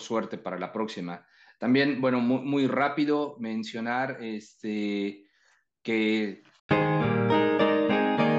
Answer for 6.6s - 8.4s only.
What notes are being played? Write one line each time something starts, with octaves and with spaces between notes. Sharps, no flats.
D#3 G#3 D#4 G#4 C5
A#2 G3 A#3
G#3 D#4 A#4
G#3 D#4 A#4 D5
G#3 C4 D#4 G#4
D#3 A#3 D#4 G#4 D5